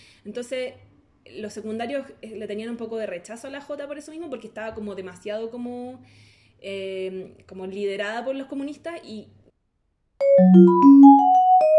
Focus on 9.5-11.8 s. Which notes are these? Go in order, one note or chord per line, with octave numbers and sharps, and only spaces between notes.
C#5
F#3
F4
B5
C#4
G#5
F#5
F#5
D#5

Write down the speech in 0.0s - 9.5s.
Entonces, los secundarios eh, le tenían un poco de rechazo a la J por eso mismo, porque estaba como demasiado como, eh, como liderada por los comunistas y